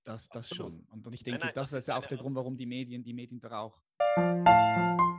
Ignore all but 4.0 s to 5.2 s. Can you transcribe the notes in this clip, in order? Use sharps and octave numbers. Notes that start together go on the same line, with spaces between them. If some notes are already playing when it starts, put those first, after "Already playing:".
Already playing: D5 F5
F3
A2 F5 A5
F3
C6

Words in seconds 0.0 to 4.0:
Das, das Absolut. schon. Und, ich denke, nein, nein, das, das, ist auch der Grund, warum die Medien, die Medien da auch,